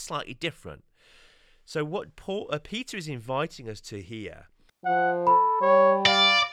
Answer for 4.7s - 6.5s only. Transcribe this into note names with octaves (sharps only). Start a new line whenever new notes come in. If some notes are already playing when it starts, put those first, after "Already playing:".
F3 F#5
A4 B5
G3 C#5
D5 F5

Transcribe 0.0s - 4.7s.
slightly different. So what Paul, uh, Peter is inviting us to here